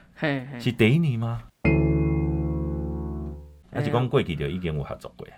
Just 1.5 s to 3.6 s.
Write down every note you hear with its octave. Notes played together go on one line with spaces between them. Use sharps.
D2 E3 C#4 A4 C7 D#7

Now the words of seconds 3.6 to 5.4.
还是讲过去就已经有合作过？